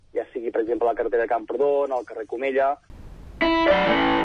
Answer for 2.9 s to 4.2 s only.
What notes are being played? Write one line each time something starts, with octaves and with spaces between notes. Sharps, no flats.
E4
F#3 D5
E3 A3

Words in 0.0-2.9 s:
ja sigui, per exemple, la carretera de Camprodon, el carrer Comella,